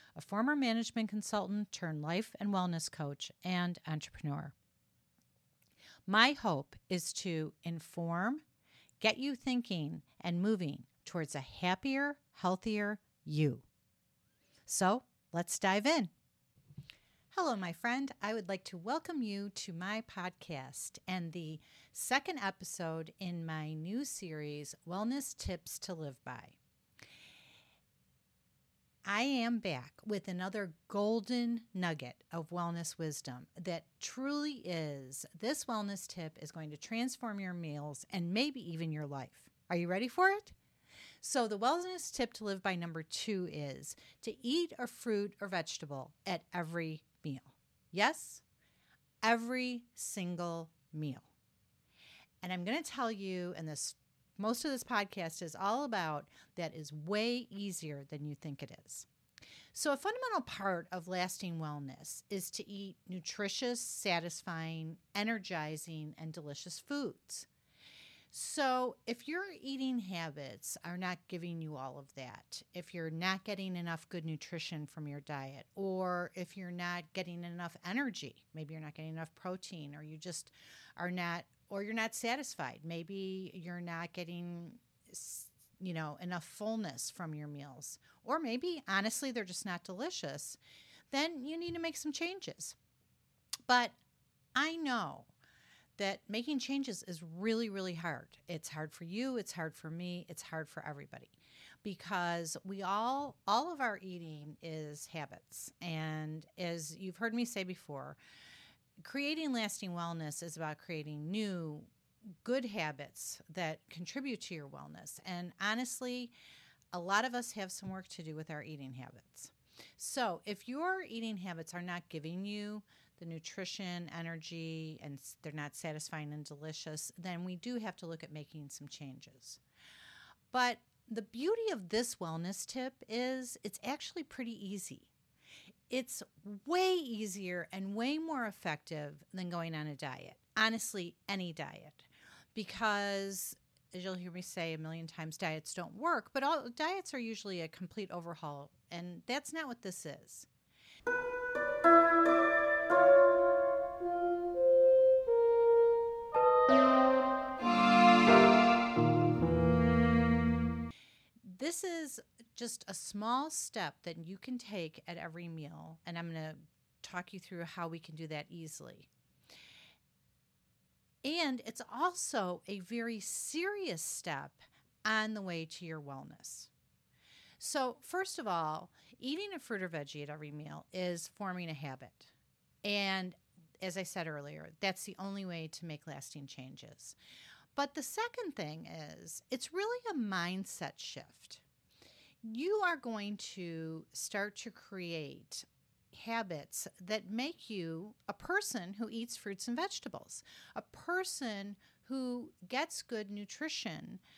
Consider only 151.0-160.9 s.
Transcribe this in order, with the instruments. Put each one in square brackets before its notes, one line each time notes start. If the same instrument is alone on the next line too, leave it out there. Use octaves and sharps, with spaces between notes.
[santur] B4
D5
E4
D5 D6
F4 C#5
[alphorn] F4
C5
A#4
[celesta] B4 A5 [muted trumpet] D#5
[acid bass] C4 [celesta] C#5 E5
[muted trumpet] C5
[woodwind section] D3 G3 A#3 [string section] F4 [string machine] F5 D6 E6
[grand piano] G4 A#4 E5
[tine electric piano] A#2 D#3 F4
[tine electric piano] E2 E3 [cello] A#3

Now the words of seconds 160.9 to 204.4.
this is just a small step that you can take at every meal, and I'm going to talk you through how we can do that easily. And it's also a very serious step on the way to your wellness. So, first of all, eating a fruit or veggie at every meal is forming a habit. And as I said earlier, that's the only way to make lasting changes. But the second thing is it's really a mindset shift. You are going to start to create habits that make you a person who eats fruits and vegetables, a person who gets good nutrition